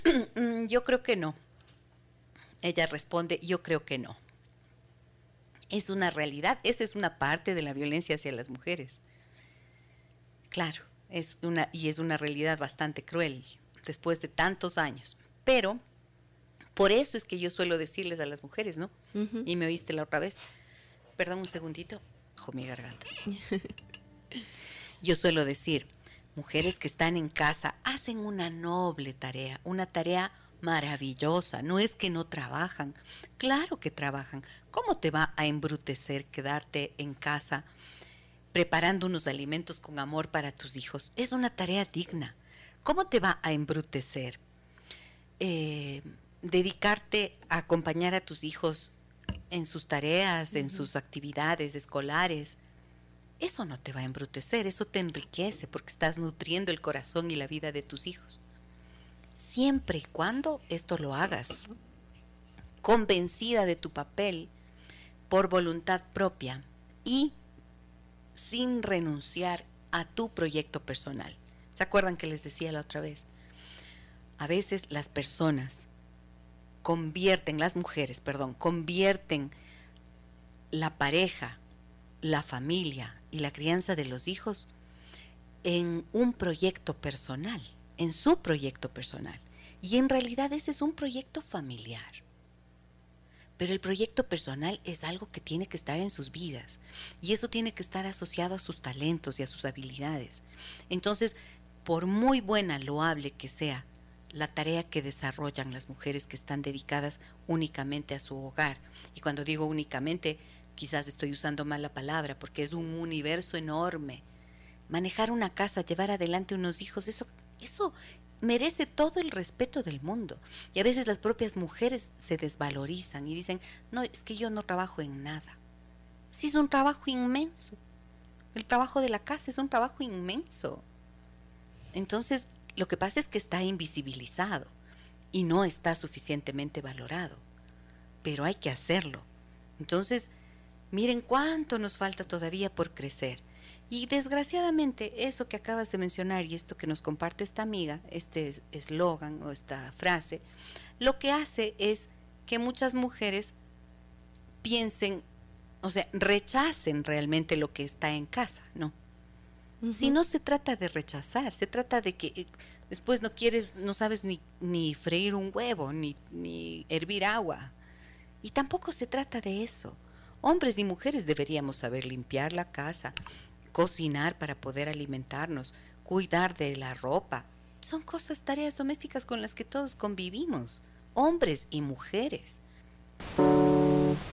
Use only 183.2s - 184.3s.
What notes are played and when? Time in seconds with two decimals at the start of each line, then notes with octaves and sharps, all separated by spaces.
183.38 D3 F#3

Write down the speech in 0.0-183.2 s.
yo creo que no. Ella responde, yo creo que no es una realidad, esa es una parte de la violencia hacia las mujeres. Claro, es una, y es una realidad bastante cruel después de tantos años. Pero por eso es que yo suelo decirles a las mujeres, ¿no? Y me oíste la otra vez. Perdón un segundito, ojo mi garganta. yo suelo decir, mujeres que están en casa hacen una noble tarea, una tarea maravillosa, no es que no trabajan, claro que trabajan. ¿Cómo te va a embrutecer quedarte en casa preparando unos alimentos con amor para tus hijos? Es una tarea digna. ¿Cómo te va a embrutecer eh, dedicarte a acompañar a tus hijos en sus tareas, en sus actividades escolares? Eso no te va a embrutecer, eso te enriquece porque estás nutriendo el corazón y la vida de tus hijos siempre y cuando esto lo hagas convencida de tu papel por voluntad propia y sin renunciar a tu proyecto personal. ¿Se acuerdan que les decía la otra vez? A veces las personas convierten, las mujeres, perdón, convierten la pareja, la familia y la crianza de los hijos en un proyecto personal en su proyecto personal. Y en realidad ese es un proyecto familiar. Pero el proyecto personal es algo que tiene que estar en sus vidas y eso tiene que estar asociado a sus talentos y a sus habilidades. Entonces, por muy buena, loable que sea la tarea que desarrollan las mujeres que están dedicadas únicamente a su hogar, y cuando digo únicamente, quizás estoy usando mal la palabra porque es un universo enorme. Manejar una casa, llevar adelante unos hijos, eso eso merece todo el respeto del mundo. Y a veces las propias mujeres se desvalorizan y dicen, no, es que yo no trabajo en nada. Sí, es un trabajo inmenso. El trabajo de la casa es un trabajo inmenso. Entonces, lo que pasa es que está invisibilizado y no está suficientemente valorado. Pero hay que hacerlo. Entonces, miren cuánto nos falta todavía por crecer. Y desgraciadamente eso que acabas de mencionar y esto que nos comparte esta amiga, este eslogan o esta frase, lo que hace es que muchas mujeres piensen, o sea, rechacen realmente lo que está en casa, ¿no? Si no se trata de rechazar, se trata de que eh, después no quieres, no sabes ni, ni freír un huevo, ni, ni hervir agua. Y tampoco se trata de eso. Hombres y mujeres deberíamos saber limpiar la casa, cocinar para poder alimentarnos, cuidar de la ropa. Son cosas, tareas domésticas con las que todos convivimos, hombres y mujeres.